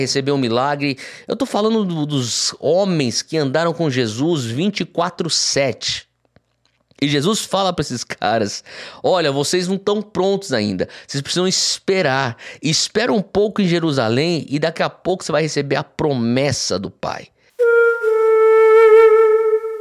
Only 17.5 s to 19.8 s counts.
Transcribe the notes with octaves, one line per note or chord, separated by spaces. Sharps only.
B4
A#4
A4